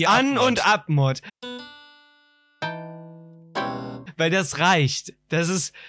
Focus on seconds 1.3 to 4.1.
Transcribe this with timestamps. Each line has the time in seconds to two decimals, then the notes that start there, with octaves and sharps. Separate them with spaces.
1.43 B3
1.59 D4
2.62 E3 D#4 G5 A5
3.55 C#2 B2 G3 C4 E4 G4 C#5 A#5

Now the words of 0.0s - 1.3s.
die An- Abmod. und Abmod,